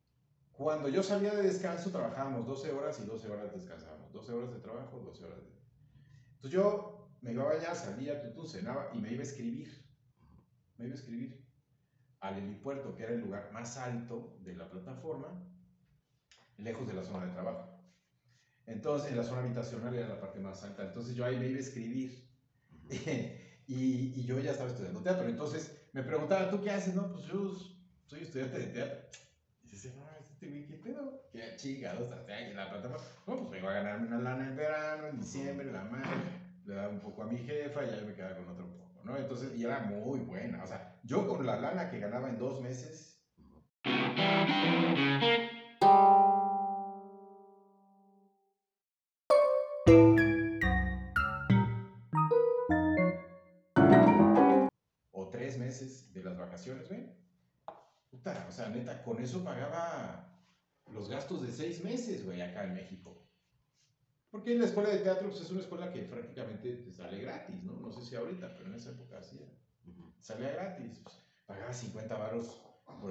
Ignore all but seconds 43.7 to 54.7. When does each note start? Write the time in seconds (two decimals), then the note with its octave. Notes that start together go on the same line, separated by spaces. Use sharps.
43.86 C#2 B2
44.18 E3 G3
44.49 D4 G5
44.62 F2 E3
44.97 C#3
45.21 A#3
45.81 G3 G#3
49.30 C5 D5 C#6
49.87 C#2 A2 E4 B4 D7
50.16 G#2 G#6 D7
50.61 C2 F#2 A#6
51.16 C#2 E6 F6
51.50 A#2 G3
52.13 D#3 A#5 D#6
52.31 A#4 B4
52.69 F2 D#4 F5 A6
52.97 F3 C#5 C7
53.76 C2 A2 D3 C#4 F4 F#6
53.89 E1 B2 F#3 D4 E4 A#6
54.05 F2 G#2 A#5 D7
54.19 G#1 E3
54.35 C#4 G4 B4 F#5 G#5 B5
54.49 G3 C4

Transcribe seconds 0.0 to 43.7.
cuando yo salía de descanso, trabajábamos 12 horas y 12 horas descansábamos. 12 horas de trabajo, 12 horas de... Entonces yo me iba a bañar, salía, tutú, cenaba y me iba a escribir. Me iba a escribir al helipuerto, que era el lugar más alto de la plataforma, lejos de la zona de trabajo. Entonces, en la zona habitacional era la parte más alta. Entonces, yo ahí me iba a escribir. y, y, yo ya estaba estudiando teatro. Entonces, me preguntaba, ¿tú qué haces? No, pues yo soy estudiante de teatro. Dice, no, este güey, ¿qué pedo? ¿Qué chingado estás aquí en la plataforma? Bueno, pues me iba a ganarme una lana en verano, en diciembre, la madre. Le daba un poco a mi jefa y ahí me quedaba con otro poco, ¿no? Entonces, y era muy buena. O sea, yo con la lana que ganaba en dos meses